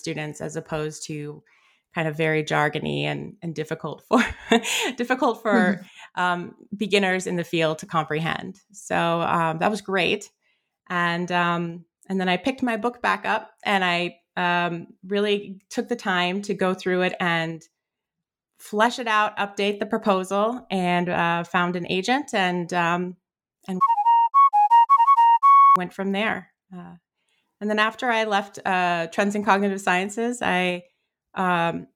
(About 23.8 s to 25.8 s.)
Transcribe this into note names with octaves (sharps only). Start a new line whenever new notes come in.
C#6
A#5
G#5
A#5
C#6
G#5
A#5
C#6
A#5
C#6
A#5
C#6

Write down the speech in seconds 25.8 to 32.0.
went from there. Uh, and then after I left uh, Trends in Cognitive Sciences, I um,